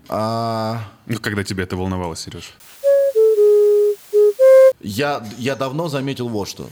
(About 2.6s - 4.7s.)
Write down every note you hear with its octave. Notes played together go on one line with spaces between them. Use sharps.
C#5
A4
G#4
G#4
C5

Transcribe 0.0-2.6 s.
А, Ну, когда тебя это волновало, Сереж?